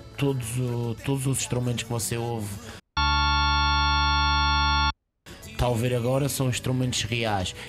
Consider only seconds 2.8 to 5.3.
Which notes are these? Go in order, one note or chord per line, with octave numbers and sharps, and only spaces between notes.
D2 A5 C#6 F6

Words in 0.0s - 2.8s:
todos, todos os instrumentos que você ouve